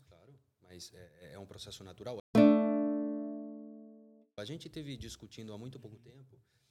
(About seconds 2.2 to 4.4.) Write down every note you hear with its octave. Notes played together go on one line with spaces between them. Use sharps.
A3 D4